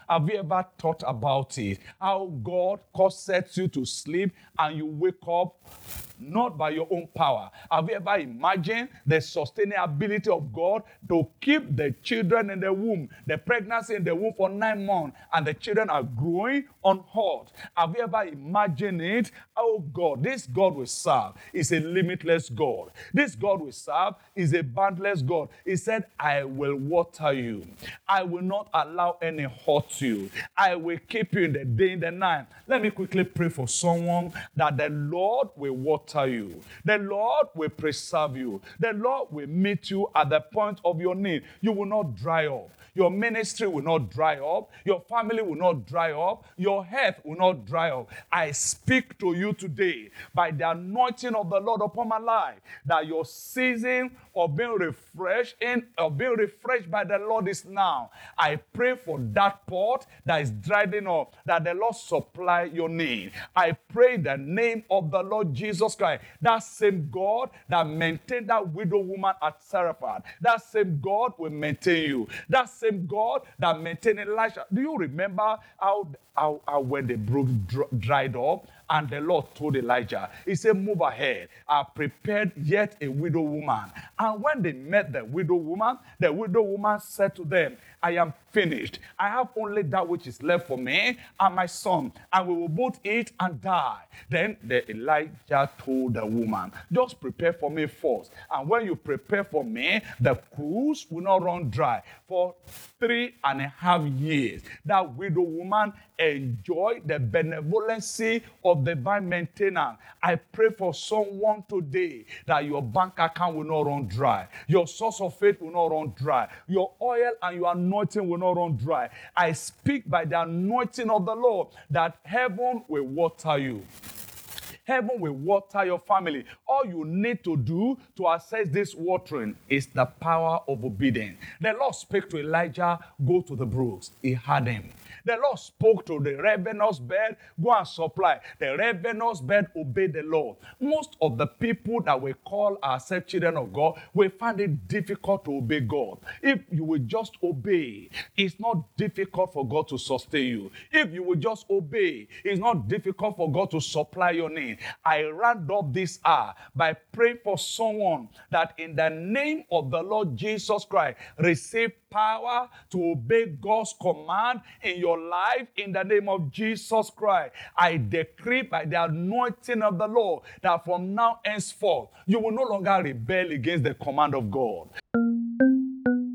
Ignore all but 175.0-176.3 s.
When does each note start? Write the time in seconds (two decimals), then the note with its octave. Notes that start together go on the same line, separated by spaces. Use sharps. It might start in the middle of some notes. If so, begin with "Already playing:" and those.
175.14 A#3
175.60 C4
176.06 B3